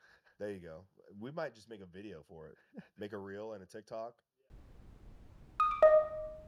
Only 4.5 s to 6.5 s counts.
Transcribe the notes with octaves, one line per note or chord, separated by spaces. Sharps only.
D#6
D6
D#5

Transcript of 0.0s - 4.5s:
There you go. We might just make a video for it, make a reel and a TikTok,